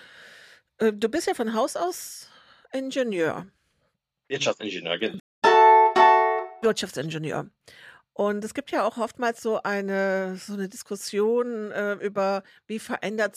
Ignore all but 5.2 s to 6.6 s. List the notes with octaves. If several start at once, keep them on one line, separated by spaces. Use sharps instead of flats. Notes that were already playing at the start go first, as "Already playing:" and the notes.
F#4 A4 E5 A5
F#4 A4 E5 A5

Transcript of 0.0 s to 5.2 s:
Äh, du bist ja von Haus aus Ingenieur. Wirtschaftsingenieur, genau.